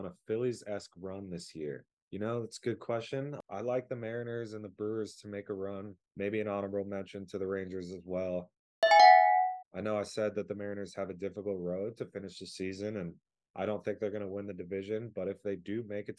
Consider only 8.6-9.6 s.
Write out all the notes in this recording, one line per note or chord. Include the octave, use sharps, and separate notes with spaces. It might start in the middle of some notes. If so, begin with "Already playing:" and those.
E5
G#5
F#5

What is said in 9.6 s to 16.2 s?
I know I said that the Mariners have a difficult road to finish the season, and I don't think they're going to win the division, but if they do make it